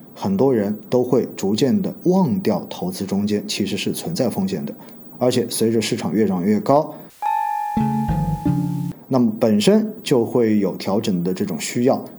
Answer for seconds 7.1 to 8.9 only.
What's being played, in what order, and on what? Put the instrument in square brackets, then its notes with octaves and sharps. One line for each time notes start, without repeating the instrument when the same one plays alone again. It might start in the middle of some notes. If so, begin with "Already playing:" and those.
[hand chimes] G#5 A5
[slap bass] C#3 A3
G1 D#3 F3
C#3 F3 D4